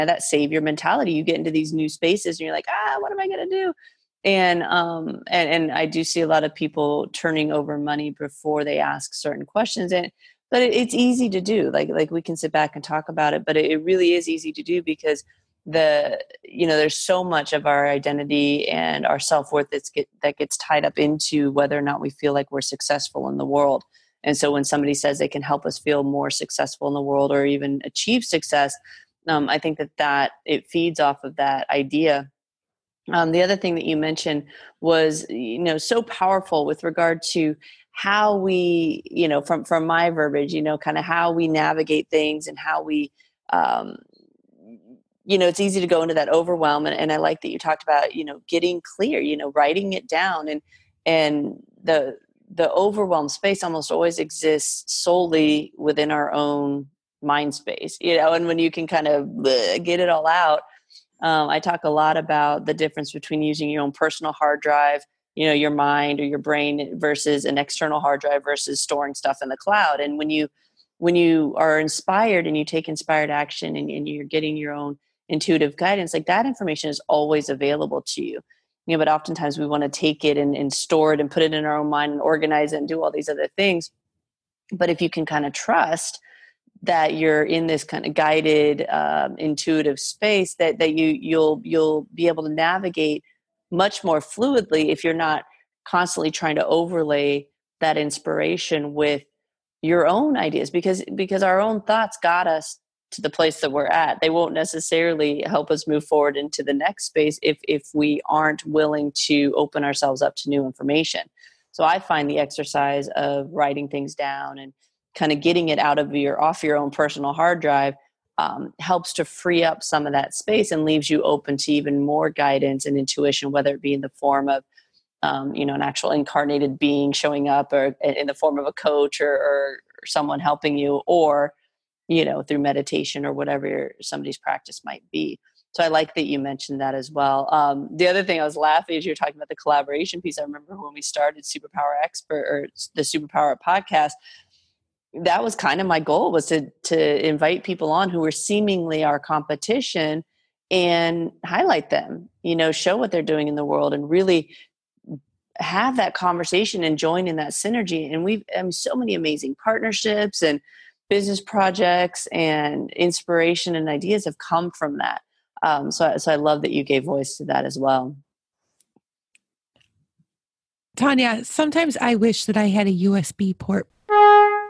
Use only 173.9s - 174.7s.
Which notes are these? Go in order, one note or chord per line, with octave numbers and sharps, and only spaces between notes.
G#4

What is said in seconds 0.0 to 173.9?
of that savior mentality. You get into these new spaces and you're like ah what am i going to do? And um and and i do see a lot of people turning over money before they ask certain questions and but it, it's easy to do like like we can sit back and talk about it but it, it really is easy to do because the you know there's so much of our identity and our self-worth that's get, that gets tied up into whether or not we feel like we're successful in the world. And so when somebody says they can help us feel more successful in the world or even achieve success um, i think that that it feeds off of that idea. Um, the other thing that you mentioned was, you know, so powerful with regard to how we, you know, from from my verbiage, you know, kind of how we navigate things and how we, um, you know, it's easy to go into that overwhelm. And, and I like that you talked about, you know, getting clear, you know, writing it down and and the the overwhelm space almost always exists solely within our own mind space, you know, and when you can kind of bleh, get it all out. Um, I talk a lot about the difference between using your own personal hard drive, you know, your mind or your brain versus an external hard drive versus storing stuff in the cloud. And when you when you are inspired and you take inspired action and, and you're getting your own intuitive guidance, like that information is always available to you you know but oftentimes we want to take it and, and store it and put it in our own mind and organize it and do all these other things but if you can kind of trust that you're in this kind of guided um, intuitive space that that you you'll you'll be able to navigate much more fluidly if you're not constantly trying to overlay that inspiration with your own ideas because because our own thoughts got us to the place that we're at. They won't necessarily help us move forward into the next space if if we aren't willing to open ourselves up to new information. So i find the exercise of writing things down and kind of getting it out of your off your own personal hard drive um, helps to free up some of that space and leaves you open to even more guidance and intuition whether it be in the form of um, you know an actual incarnated being showing up or in the form of a coach or, or someone helping you or you know through meditation or whatever somebody's practice might be. So i like that you mentioned that as well. Um, the other thing i was laughing as you were talking about the collaboration piece i remember when we started superpower expert or the superpower podcast that was kind of my goal was to to invite people on who were seemingly our competition and highlight them you know show what they're doing in the world and really have that conversation and join in that synergy and we've I mean, so many amazing partnerships and business projects and inspiration and ideas have come from that. Um, so, so I love that you gave voice to that as well. Tonya, sometimes I wish that I had a USB port